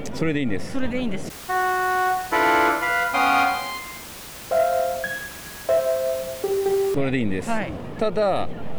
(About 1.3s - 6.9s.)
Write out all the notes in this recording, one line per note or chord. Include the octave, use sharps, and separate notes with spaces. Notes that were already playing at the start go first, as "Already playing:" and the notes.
F#4
D4 E4 F4 A4 B4 D5
B4 F5
B3 C#4 F5 G5 C6 D#6
C6
C5 E5 F5
G#6
C5 E5
G4
G4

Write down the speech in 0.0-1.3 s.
それでいいんです。それでいいんですね。